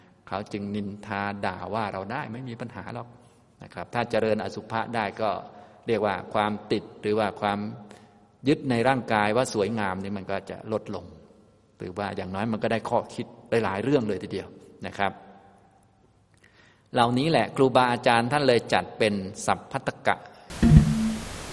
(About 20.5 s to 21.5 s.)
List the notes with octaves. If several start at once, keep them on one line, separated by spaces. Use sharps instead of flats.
A#3
D#3
A3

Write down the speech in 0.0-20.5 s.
เขาจึงนินทาด่าว่าเราได้ไม่มีปัญหาหรอกนะครับ ถ้าเจริญอสุภะได้ก็เรียกว่าความติดหรือว่าความยึดในร่างกายว่าสวยงามนี่มันก็จะลดลงหรือว่าอย่างน้อยมันก็ได้ข้อคิดหลายเรื่องเลยทีเดียวนะครับเหล่านี้แหละครูบาอาจารย์ท่านเลยจัดเป็นสัพพัตกะ